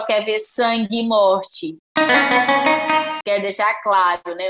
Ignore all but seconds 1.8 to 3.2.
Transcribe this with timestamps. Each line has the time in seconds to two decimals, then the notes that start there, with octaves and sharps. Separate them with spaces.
1.97 D#4
2.09 B3
2.14 C#4
2.31 B3
2.48 C#4
2.66 D#4
2.90 D#4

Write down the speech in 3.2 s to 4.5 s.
Quer deixar claro, né?